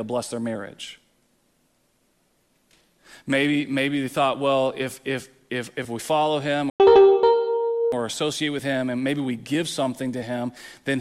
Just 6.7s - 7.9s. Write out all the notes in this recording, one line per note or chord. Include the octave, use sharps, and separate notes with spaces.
G4
A#4
G4
A#4